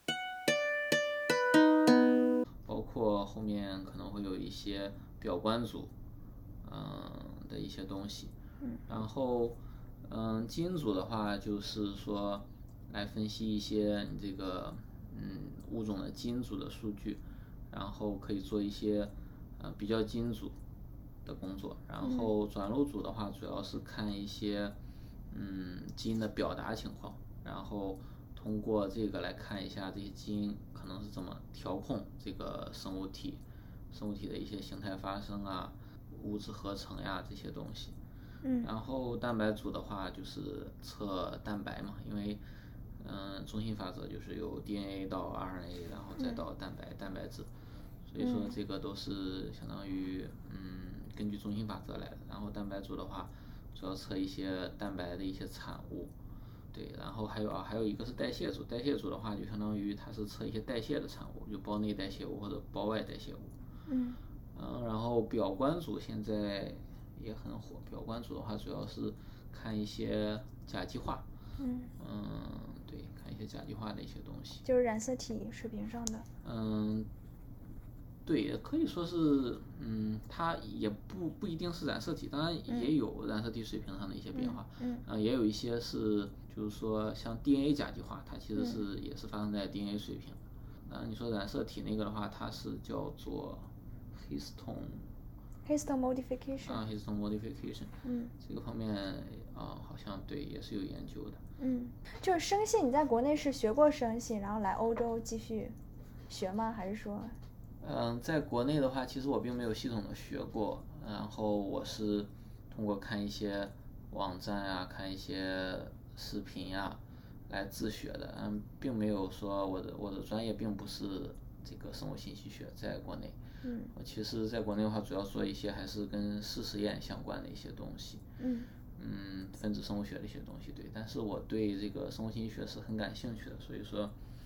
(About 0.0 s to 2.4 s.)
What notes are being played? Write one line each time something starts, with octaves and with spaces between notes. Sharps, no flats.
F#5
D5
D5
B4
D#4
B3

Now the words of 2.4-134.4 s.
包括后面可能会有一些表观组，嗯的一些东西。然后，嗯，基因组的话，就是说来分析一些你这个嗯物种的基因组的数据，然后可以做一些呃比较基因组的工作。然后转录组的话，主要是看一些嗯基因的表达情况，然后通过这个来看一下这些基因可能是怎么调控这个生物体生物体的一些形态发生啊、物质合成呀这些东西。嗯然后蛋白组的话就是测蛋白嘛，因为 嗯、中心法则就是由 DNA 到 RNA，然后再到蛋白、蛋白质，所以说这个都是相当于嗯根据中心法则来的。然后蛋白组的话，主要测一些蛋白的一些产物，对，然后还有啊还有一个是代谢组，代谢组的话就相当于它是测一些代谢的产物，就胞内代谢物或者胞外代谢物。嗯嗯，然后表观组现在也很火。比较关注的话，主要是看一些甲基化，嗯，嗯，对，看一些甲基化的一些东西。就是染色体水平上的。嗯，对，也可以说是，嗯，它也不不一定是染色体，当然也有染色体水平上的一些变化。嗯啊，也有一些是，就是说像 DNA 甲基化，它其实是、也是发生在 DNA 水平。啊，你说染色体那个的话，它是叫做 histone。Histone modification。啊，histone modification，嗯这个方面 啊，好像对也是有研究的。嗯，就是生信，你在国内是学过生信，然后来欧洲继续学吗？还是说？嗯，在国内的话，其实我并没有系统的学过，然后我是通过看一些网站啊、看一些视频呀来自学的。嗯，并没有说我的我的专业并不是这个生物信息学，在国内。嗯我其实在国内的话，主要做一些还是跟试实验相关的一些东西。嗯嗯，分子生物学的一些东西，对，但是我对这个生物信息学是很感兴趣的，所以说，